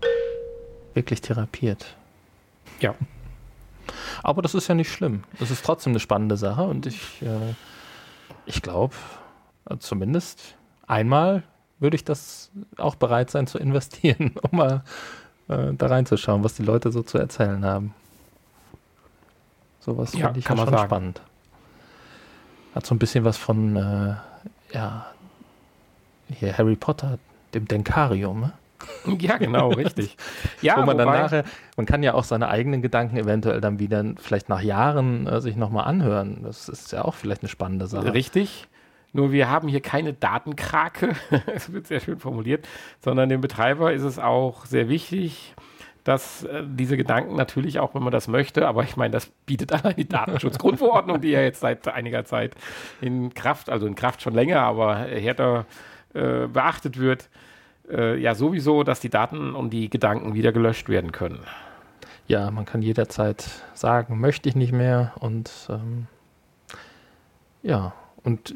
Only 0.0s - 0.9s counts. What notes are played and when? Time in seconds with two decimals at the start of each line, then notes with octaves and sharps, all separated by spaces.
0.03 A#4 C5